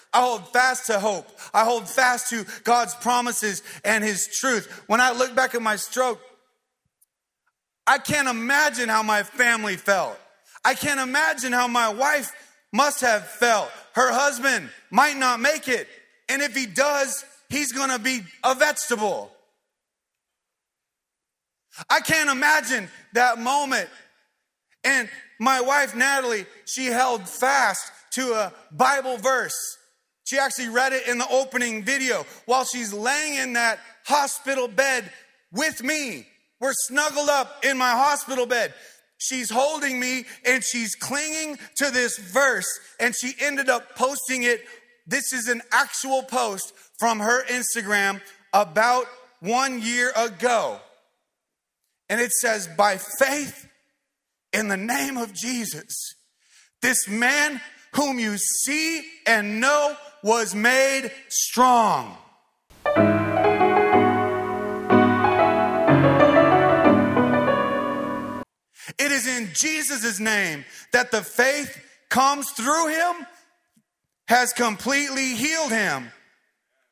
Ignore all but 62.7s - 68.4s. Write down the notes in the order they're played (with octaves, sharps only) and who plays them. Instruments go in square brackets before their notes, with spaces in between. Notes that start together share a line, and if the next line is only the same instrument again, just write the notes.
[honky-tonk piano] D5
G#2 E3 G#3 E4 E5
F#5
G#4 G#5
F#4 F#5
G#4 G#5
G#2 G#3 B3 F#4 F#5
G#2 G#3 B3 F#4 F#5
G#5
F#5
E4 E5
F#2 C#3 E3 D4 D5
C#4 C#5
D4 D5
E4 E5
F#4 F#5
E4 E5
G#2 G#3 B3 D4 D5
B3 B4
D5
C#5